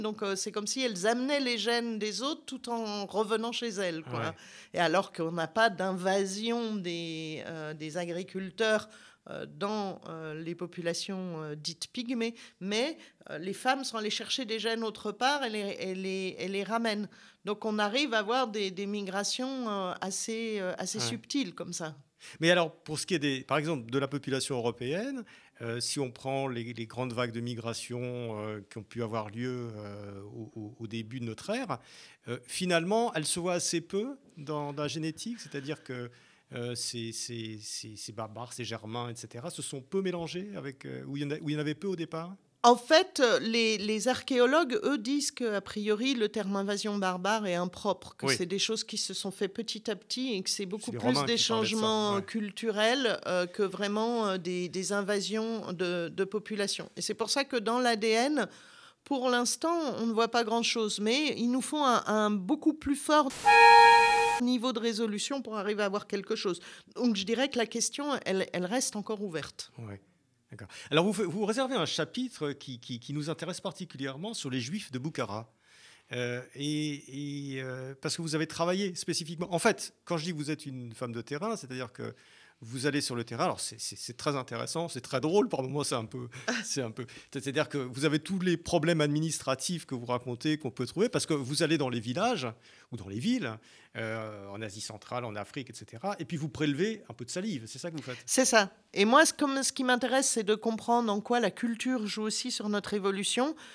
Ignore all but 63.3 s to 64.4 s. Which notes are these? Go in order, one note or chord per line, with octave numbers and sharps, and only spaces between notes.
A#4 G#5